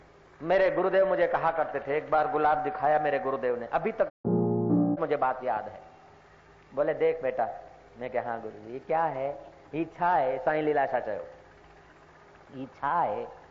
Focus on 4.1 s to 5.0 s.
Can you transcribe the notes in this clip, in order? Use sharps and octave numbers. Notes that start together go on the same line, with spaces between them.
A#2 F3 G#3
A#1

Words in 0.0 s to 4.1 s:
मेरे गुरुदेव मुझे कहा करते थे, एक बार गुलाब दिखाया मेरे गुरुदेव ने, अभी तक